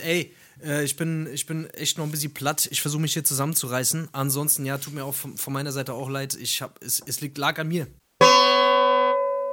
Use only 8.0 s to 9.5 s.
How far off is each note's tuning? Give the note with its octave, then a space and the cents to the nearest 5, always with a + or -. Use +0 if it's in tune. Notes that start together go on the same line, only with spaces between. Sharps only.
B3 +35 C#5 +0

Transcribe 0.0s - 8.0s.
Ey, äh, ich, bin, ich bin echt noch ein bisschen platt. Ich versuche mich hier zusammenzureißen. Ansonsten, ja, tut mir auch von, von meiner Seite auch leid. Ich hab, es, es liegt, lag an mir.